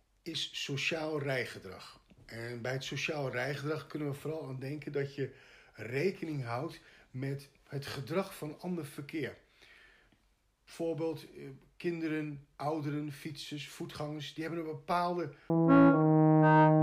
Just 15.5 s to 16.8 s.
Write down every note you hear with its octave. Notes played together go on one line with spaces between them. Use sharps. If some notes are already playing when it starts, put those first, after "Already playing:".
Already playing: E3
C#4
D#3
D#4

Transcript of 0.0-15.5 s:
is sociaal rijgedrag. En bij het sociaal rijgedrag kunnen we vooral aan denken dat je rekening houdt met het gedrag van ander verkeer. Bijvoorbeeld eh, kinderen, ouderen, fietsers, voetgangers, die hebben een bepaalde